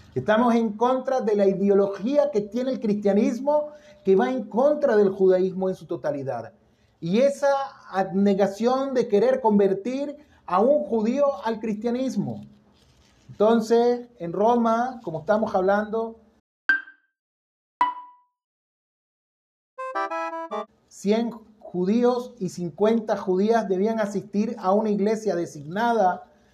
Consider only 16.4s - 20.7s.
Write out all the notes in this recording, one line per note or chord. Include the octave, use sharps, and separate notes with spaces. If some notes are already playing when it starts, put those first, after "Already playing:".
G6
B5
C5
E4 G4 D5 E5 G5
E4 E5 G#5
E4
G#3 A3 D6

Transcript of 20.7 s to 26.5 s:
100 judíos y 50 judías debían asistir a una iglesia designada